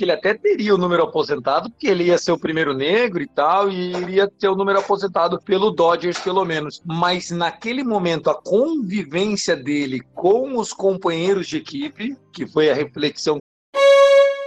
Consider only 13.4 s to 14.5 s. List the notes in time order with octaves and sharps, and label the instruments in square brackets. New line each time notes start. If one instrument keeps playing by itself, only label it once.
[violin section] C#5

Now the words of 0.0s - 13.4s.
que ele até teria o número aposentado, porque ele ia ser o primeiro negro e tal, e iria ter o número aposentado pelo Dodgers, pelo menos. Mas naquele momento, a convivência dele com os companheiros de equipe, que foi a reflexão